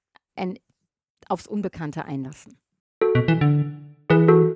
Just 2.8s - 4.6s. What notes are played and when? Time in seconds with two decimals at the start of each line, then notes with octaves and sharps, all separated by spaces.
3.01 F#4 A4
3.15 B2
3.28 E3
3.41 D3
4.10 E3 G#4 B4
4.28 F#4 A4